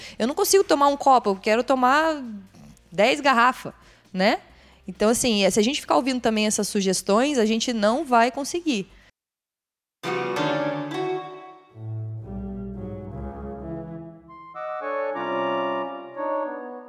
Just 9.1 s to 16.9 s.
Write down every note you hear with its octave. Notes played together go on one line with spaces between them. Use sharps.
C#3 F3 G3 A#3 B3 F#4
D3 D#3 A3 C#4 D4
E4 F#4
A2
B1 G3
G#2 F#3
C#2 C#3
E3
C6
D#5 F#5 D6 E6
D4 A4 C#5 G#5 C#6
C3 G3 C#4 F4 A#5 D6
D4 D#4 C#5
B3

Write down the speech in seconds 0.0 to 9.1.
eu não consigo tomar um copo, eu quero tomar 10 garrafas, né? Então, assim, se a gente ficar ouvindo também essas sugestões, a gente não vai conseguir.